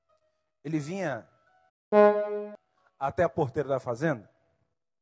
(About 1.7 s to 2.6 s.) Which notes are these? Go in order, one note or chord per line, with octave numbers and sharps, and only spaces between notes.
G#3